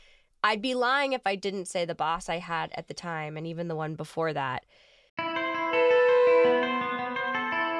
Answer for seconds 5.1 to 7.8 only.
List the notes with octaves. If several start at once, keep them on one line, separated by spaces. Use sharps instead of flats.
E4
C5
E4
A4 B4
A4
C5
E4
B3
C5
B3
B3
C5
A4
E4